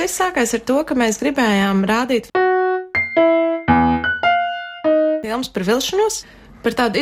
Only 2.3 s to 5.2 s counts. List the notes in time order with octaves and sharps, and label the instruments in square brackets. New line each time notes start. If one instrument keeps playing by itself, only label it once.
[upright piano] F#4
C7
E4
E2
F#6
F5
D#4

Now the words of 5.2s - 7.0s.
filmas par vilšanos. Par tādu